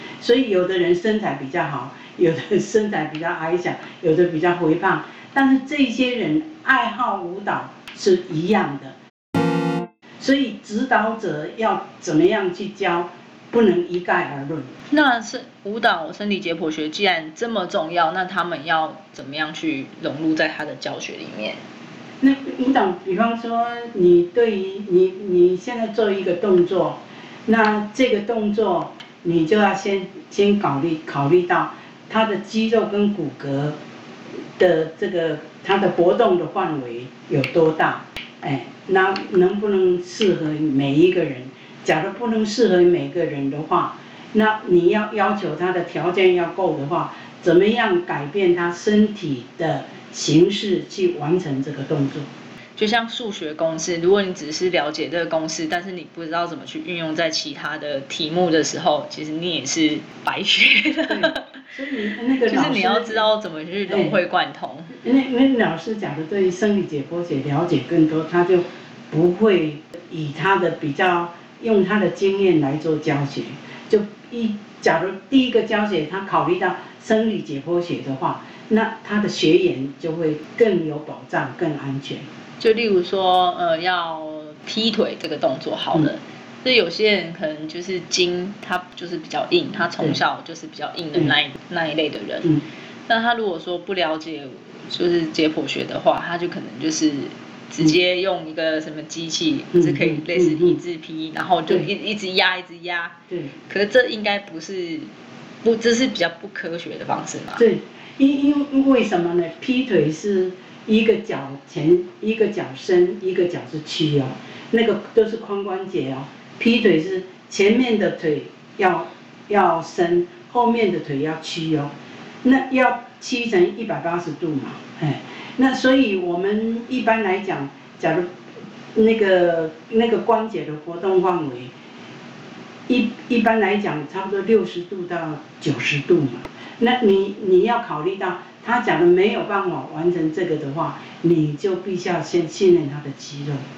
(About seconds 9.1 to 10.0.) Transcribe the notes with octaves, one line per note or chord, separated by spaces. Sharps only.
E3 F3 A#3 C#4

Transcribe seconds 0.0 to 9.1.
所以有的人身材比较好，有的身材比较矮小，有的比较肥胖，但是这些人爱好舞蹈是一样的，